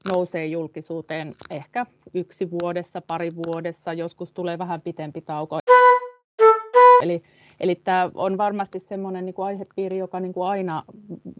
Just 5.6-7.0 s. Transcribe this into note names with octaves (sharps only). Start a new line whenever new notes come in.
B4
A4
B4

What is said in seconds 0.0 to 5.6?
nousee julkisuuteen ehkä yksi vuodessa, pari vuodessa, joskus tulee vähän pitempi tauko.